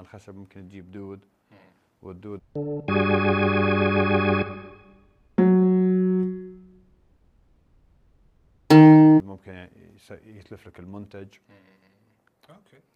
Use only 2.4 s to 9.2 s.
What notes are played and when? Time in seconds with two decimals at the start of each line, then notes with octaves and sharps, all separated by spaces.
2.55 D3
2.88 G2 G3 F#4 G#4 G#5
5.38 F#3
8.70 D#3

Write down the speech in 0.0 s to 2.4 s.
الخشب ممكن تجيب دود. والدود